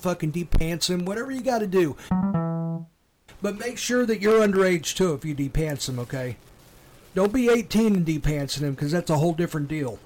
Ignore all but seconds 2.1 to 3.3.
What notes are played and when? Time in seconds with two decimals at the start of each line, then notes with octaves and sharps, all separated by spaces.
2.11 F#3
2.23 G3
2.34 E3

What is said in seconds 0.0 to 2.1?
Fucking depants him. Whatever you got to do.